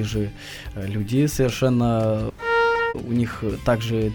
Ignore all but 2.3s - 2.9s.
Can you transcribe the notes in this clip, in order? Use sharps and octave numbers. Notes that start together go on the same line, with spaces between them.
A#4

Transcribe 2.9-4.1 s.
у них также